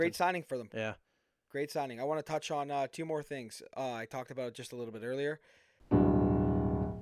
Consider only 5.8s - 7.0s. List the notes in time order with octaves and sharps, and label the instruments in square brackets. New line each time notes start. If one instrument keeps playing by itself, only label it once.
[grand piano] D1 G2 B2 D4